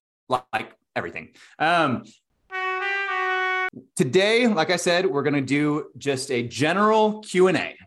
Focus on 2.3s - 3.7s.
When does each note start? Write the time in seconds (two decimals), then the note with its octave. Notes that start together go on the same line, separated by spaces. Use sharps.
2.52 F#4
2.80 G4
3.08 F#4